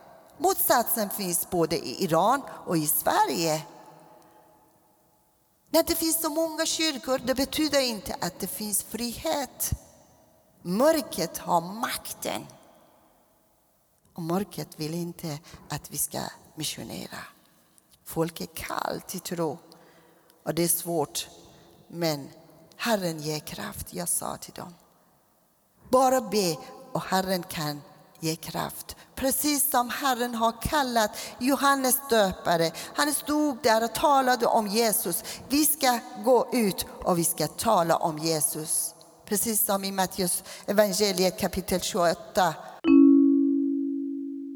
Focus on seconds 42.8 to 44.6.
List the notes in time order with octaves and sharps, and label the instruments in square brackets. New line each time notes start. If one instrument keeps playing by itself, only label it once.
[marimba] C#4 E4